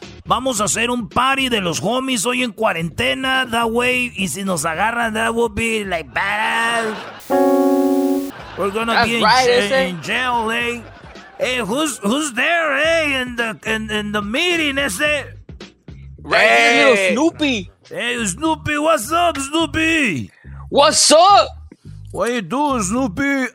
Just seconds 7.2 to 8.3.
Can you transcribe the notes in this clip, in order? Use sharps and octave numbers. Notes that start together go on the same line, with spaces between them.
C4 C#4 F#4 C#5